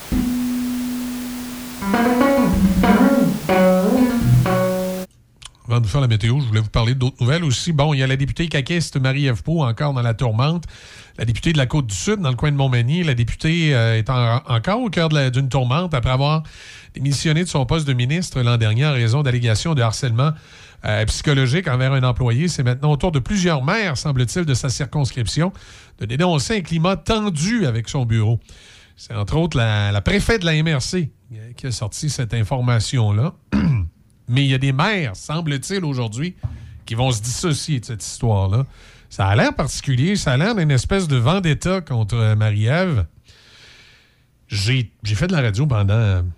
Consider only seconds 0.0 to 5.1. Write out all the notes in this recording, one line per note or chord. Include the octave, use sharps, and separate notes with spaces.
B3
G3
A#3
B3
C#4
B3
E3
F#3
F#3
F#3
A#3
G3
C#4
D3
F#3
C#4
B3
A#3
B2
E3
F#3